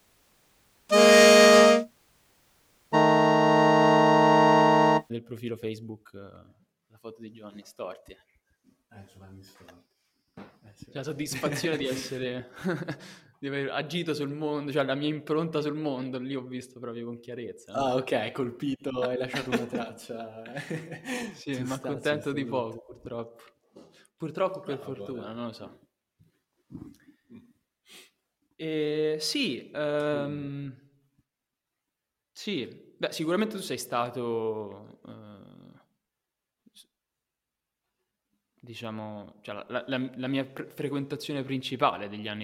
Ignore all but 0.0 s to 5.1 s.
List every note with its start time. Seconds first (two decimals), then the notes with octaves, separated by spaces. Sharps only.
0.92 G#3 A#3 D#5
2.93 D#3 A3 A#5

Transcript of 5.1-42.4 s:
del profilo Facebook uh, la foto di Giovanni Storti. Eh, Giovanni Storti. Eh, sì. La soddisfazione di essere di aver agito sul mondo, cioè la mia impronta sul mondo, lì ho visto proprio con chiarezza. Ah, ok, colpito, hai lasciato una traccia. sì, ma accontento di poco, purtroppo. Purtroppo per ah, fortuna, buona. non lo so. E, sì, um, sì, beh, sicuramente tu sei stato, uh, diciamo, cioè la, la, la mia pre- frequentazione principale degli anni